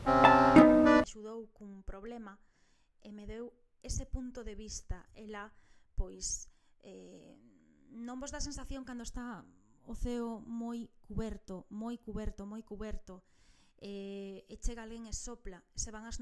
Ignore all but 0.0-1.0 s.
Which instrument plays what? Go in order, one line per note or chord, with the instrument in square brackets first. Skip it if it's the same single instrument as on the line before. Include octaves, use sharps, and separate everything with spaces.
[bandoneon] C3 C4 C#4
[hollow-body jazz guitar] A5
B3 D#4
[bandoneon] D4 B4 D5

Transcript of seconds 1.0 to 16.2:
axudou cun problema e me deu ese punto de vista. Ela, pois, eh, non vos dá sensación cando está o ceo moi cuberto, moi cuberto, moi cuberto, eh, e chega alguén e sopla, se van as